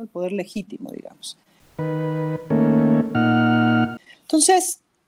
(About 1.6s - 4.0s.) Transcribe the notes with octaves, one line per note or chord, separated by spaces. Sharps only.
D#3 B4
D#3 A3 A#3 C#4
A#2 D#4 F#5 F6